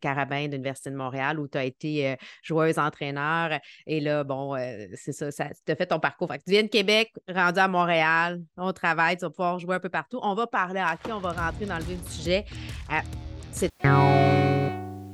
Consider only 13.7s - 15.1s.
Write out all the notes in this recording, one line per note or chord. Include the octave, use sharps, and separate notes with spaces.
G2 C#3 F#4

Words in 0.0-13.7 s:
Carabins de l'Université de Montréal où tu as été joueuse entraîneur. Et là, bon, c'est ça, ça tu as fait ton parcours. tu viens de Québec, rendu à Montréal, on travaille, tu vas pouvoir jouer un peu partout. On va parler hockey, on va rentrer dans le vif du sujet. C'est